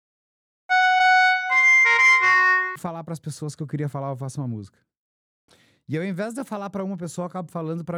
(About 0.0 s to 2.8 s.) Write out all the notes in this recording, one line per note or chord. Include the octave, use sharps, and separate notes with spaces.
F#5
F#5
C6
A#4
C6
F#4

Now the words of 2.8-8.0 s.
falar para as pessoas que eu queria falar, eu faço uma música. E ao invés de eu falar para uma pessoa, eu acabo falando para